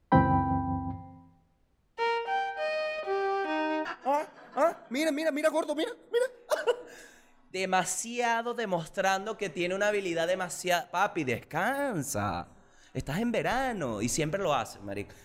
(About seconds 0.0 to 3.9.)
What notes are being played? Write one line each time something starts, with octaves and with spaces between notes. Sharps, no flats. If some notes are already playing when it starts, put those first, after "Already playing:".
C#2 F#2 E3 C4 G5 B5
A#4
G5
D#5
G4
D#4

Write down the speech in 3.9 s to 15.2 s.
Ah, ah, mira, mira, mira, gordo, mira, mira. demasiado demostrando que tiene una habilidad demasiado. Papi, descansa. Estás en verano y siempre lo hace, marico.